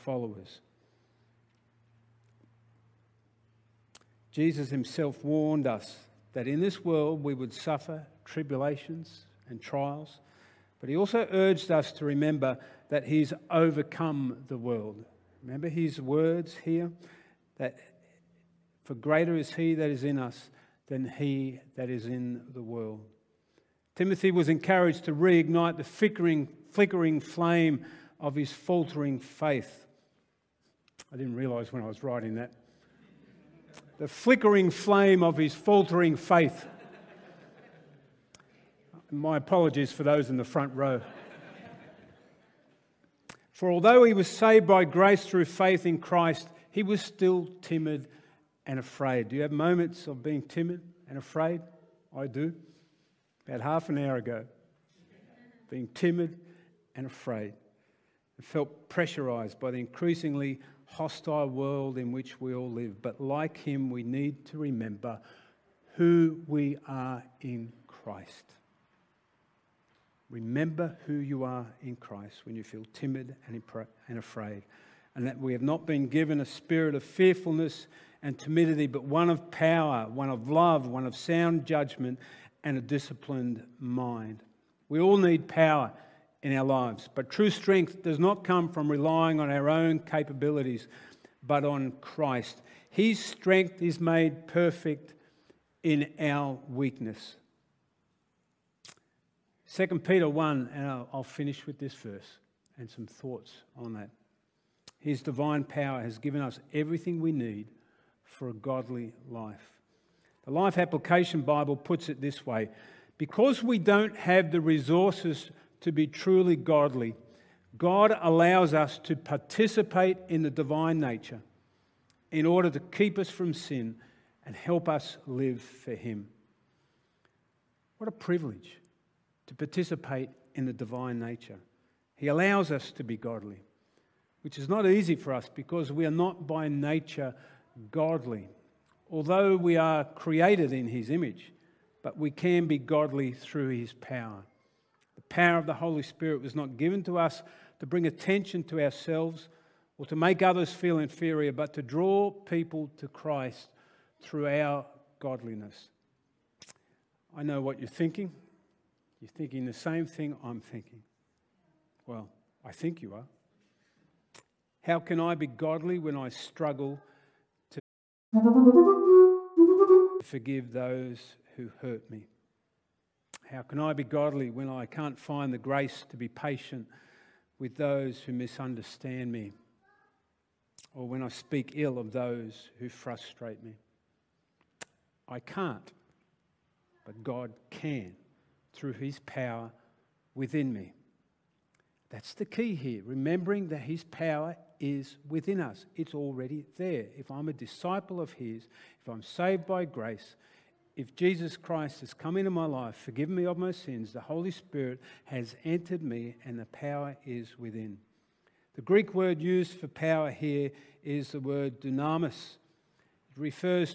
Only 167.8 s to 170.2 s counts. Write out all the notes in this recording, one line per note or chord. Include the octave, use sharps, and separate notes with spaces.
A3
A#3
C4
B3
F4
G4
F#4
E4
F#4
G4
F#4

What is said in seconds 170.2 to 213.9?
forgive those who hurt me? How can I be godly when I can't find the grace to be patient with those who misunderstand me? Or when I speak ill of those who frustrate me? I can't, but God can through His power within me. That's the key here, remembering that His power is within us. It's already there. If I'm a disciple of His, if I'm saved by grace, if Jesus Christ has come into my life, forgiven me of my sins, the Holy Spirit has entered me and the power is within. The Greek word used for power here is the word dunamis. It refers